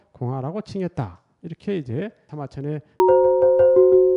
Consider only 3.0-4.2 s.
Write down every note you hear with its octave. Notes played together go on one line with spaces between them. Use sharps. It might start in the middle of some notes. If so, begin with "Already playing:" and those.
Already playing: F#4 A#5
C5
C5
C5
C5
F#4
F#4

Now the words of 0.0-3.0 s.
공화라고 칭했다. 이렇게 이제 사마천의